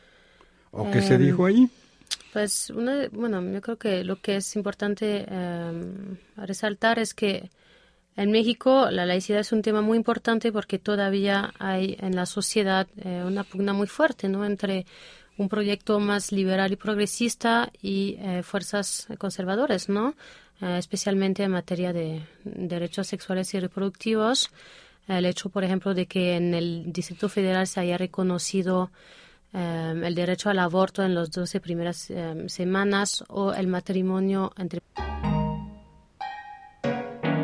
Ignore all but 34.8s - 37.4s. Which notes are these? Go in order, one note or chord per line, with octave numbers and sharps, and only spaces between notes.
D2 G4 G#5 A#5
B1 D#3 G#3 A#5
G5 G#5 A#6
C#3 A#3 B4 C#5 F#5
D#3 E3 F#3 A#3 C#4 D4